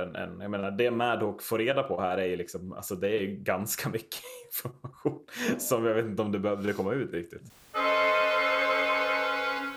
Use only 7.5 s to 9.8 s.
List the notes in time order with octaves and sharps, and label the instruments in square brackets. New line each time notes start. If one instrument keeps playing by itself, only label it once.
[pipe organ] C#4 B4 [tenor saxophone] A4 [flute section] C5 [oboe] D#5